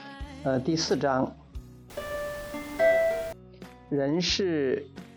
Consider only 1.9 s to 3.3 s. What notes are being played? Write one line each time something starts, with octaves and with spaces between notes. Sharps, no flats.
D5
D4
C5 E5 F#5
A#4